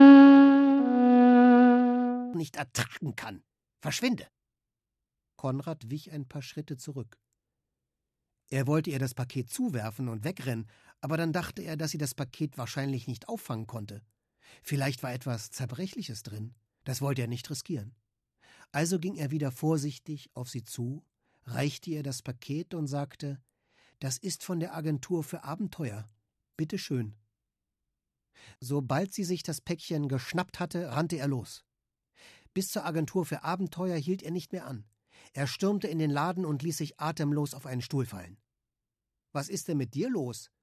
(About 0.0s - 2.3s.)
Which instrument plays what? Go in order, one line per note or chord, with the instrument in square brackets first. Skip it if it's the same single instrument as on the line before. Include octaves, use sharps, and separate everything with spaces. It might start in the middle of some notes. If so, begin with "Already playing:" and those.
Already playing: [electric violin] C#4
B3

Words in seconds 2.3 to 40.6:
nicht ertragen kann. Verschwinde. Konrad wich ein paar Schritte zurück. Er wollte ihr das Paket zuwerfen und wegrennen, aber dann dachte er, dass sie das Paket wahrscheinlich nicht auffangen konnte. Vielleicht war etwas Zerbrechliches drin. Das wollte er nicht riskieren. Also ging er wieder vorsichtig auf sie zu, reichte ihr das Paket und sagte Das ist von der Agentur für Abenteuer. Bitte schön. Sobald sie sich das Päckchen geschnappt hatte, rannte er los. Bis zur Agentur für Abenteuer hielt er nicht mehr an. Er stürmte in den Laden und ließ sich atemlos auf einen Stuhl fallen. Was ist denn mit dir los?